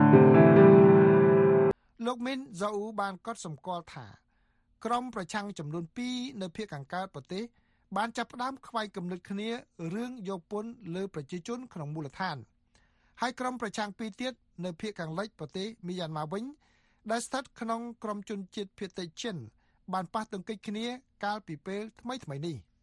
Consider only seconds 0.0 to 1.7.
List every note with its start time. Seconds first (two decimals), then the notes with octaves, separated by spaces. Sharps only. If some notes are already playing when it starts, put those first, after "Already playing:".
Already playing: A2 D3
0.13 C3
0.34 E3
0.56 G3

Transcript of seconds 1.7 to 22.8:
លោកមីនហ្សាអ៊ូបានកត់សម្គាល់ថា ក្រុមប្រឆាំងចំនួន2នៅភូមិខាងកើតប្រទេស បានចាប់ផ្ដើមខ្វាយគំនិតគ្នារឿងយកពន្ធលើប្រជាជនក្នុងមូលដ្ឋានហើយក្រុមប្រឆាំងពីរទៀតនៅភូមិខាងលិចប្រទេសមីយ៉ាន់ម៉ាវិញដែលស្ថិតក្នុងក្រុមជនជាតិភៀតតិចចិនបានប៉ះទង្គិចគ្នាកាលពីពេលថ្មីថ្មីនេះ